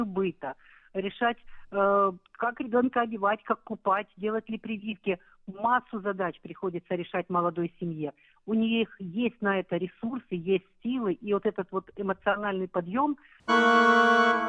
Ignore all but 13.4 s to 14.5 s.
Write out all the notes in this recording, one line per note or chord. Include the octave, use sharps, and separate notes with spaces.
A3 A#3 E4 C#6 F#6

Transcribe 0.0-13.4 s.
быта, решать, э, как ребенка одевать, как купать, делать ли прививки. Массу задач приходится решать молодой семье. У них есть на это ресурсы, есть силы, и вот этот вот эмоциональный подъем,